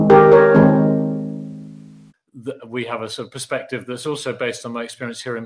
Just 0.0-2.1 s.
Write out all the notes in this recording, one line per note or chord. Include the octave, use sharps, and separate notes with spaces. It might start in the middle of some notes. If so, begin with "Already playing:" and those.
Already playing: D#3 G#3 C4
G4 A#4
A#4 C#5
D#3 G#3 C4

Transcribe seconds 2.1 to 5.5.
th- we have a sort of perspective that's also based on my experience here in